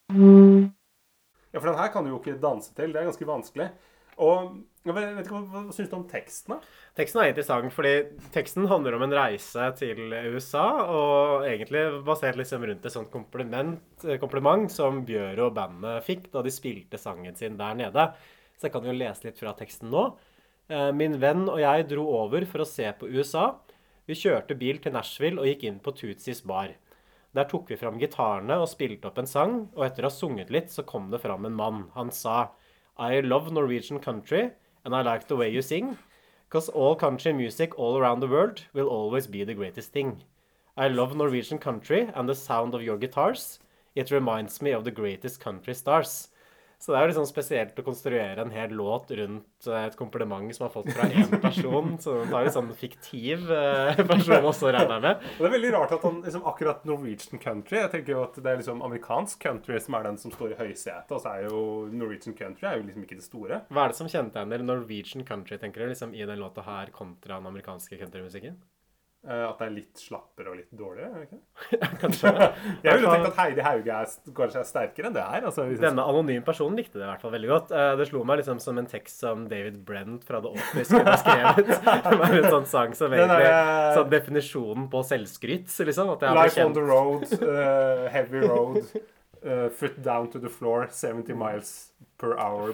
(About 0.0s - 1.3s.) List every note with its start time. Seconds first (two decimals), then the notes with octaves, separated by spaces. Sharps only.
0.12 G3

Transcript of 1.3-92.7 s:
Ja, for den her kan du jo ikke danse til. Det er ganske vanskelig. Og jeg vet ikke, Hva, hva syns du om teksten? da? Teksten er interessant, fordi teksten handler om en reise til USA, og egentlig basert liksom rundt et sånt kompliment, eh, som Bjøro og bandet fikk da de spilte sangen sin der nede. Så jeg kan jo lese litt fra teksten nå. Eh, Min venn og jeg dro over for å se på USA. Vi kjørte bil til Nashville og gikk inn på Tutsis bar. Der tok vi fram gitarene og spilte opp en sang, og etter å ha sunget litt, så kom det fram en mann. Han sa I love Norwegian country, and I like the way you sing. Because all country music all around the world will always be the greatest thing. I love Norwegian country and the sound of your guitars. It reminds me of the greatest country stars. Så det er jo liksom spesielt å konstruere en hel låt rundt eh, et kompliment som har fått fra én person. Så det er jo sånn fiktiv eh, person også, regner jeg med. Og det er veldig rart at han liksom akkurat Norwegian country Jeg tenker jo at det er liksom amerikansk country som er den som står i høysetet, og så er jo Norwegian country er jo liksom ikke det store. Hva er det som kjennetegner Norwegian country, tenker du, liksom i den låta her kontra den amerikanske countrymusikken? Eh, At det er litt slappere og litt dårligere. er det ikke det? Kanskje. Jeg ville tenkt at Heidi Hauge er, kanskje er sterkere enn det her. Altså, Denne anonyme personen likte det i hvert fall veldig godt. Eh, Det slo meg liksom som en tekst som David Brent fra The Office kunne skrevet. Det var en sånn sang som egentlig er- Sånn definisjonen på selvskryt, liksom. At jeg hadde Life on the road, uh, heavy road, uh, foot down to the floor, 70 miles per hour.